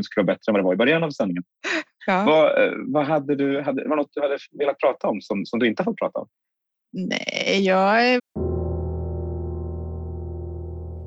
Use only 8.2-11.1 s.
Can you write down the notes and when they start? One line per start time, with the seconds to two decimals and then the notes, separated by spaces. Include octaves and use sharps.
8.36 E1 A#2 C4